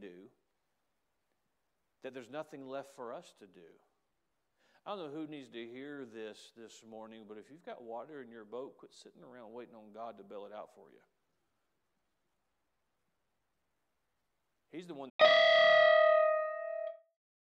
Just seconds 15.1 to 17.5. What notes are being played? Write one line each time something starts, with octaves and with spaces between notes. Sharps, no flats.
D#5 E5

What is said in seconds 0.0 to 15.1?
do, that there's nothing left for us to do. I don't know who needs to hear this this morning, but if you've got water in your boat, quit sitting around waiting on God to bail it out for you. He's the one